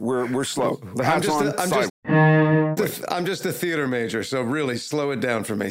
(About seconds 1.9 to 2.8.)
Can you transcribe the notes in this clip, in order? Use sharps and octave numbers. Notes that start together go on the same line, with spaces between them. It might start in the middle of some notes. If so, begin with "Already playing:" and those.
D#3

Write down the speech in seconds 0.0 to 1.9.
we're we're slow. The I'm hat's just, on a, I'm, sideways.